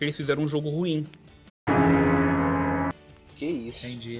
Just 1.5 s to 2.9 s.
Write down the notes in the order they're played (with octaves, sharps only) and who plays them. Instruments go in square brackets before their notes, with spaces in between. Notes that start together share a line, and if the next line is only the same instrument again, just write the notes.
[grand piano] G1 F2 C#3 E3 G#3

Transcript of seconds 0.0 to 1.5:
eles fizeram um jogo ruim.